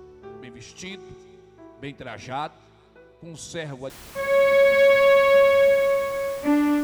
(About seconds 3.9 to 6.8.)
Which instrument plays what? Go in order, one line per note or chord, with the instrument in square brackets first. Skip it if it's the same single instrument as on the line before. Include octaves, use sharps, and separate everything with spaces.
[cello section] C#5
D4